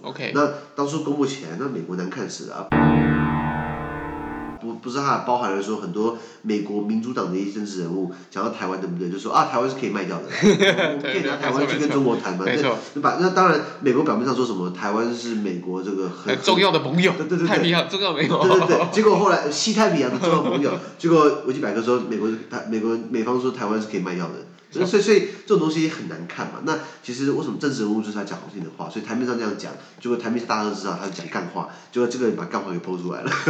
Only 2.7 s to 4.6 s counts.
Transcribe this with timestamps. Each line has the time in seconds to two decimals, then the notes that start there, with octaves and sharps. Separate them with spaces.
2.72 D#2 D3 E3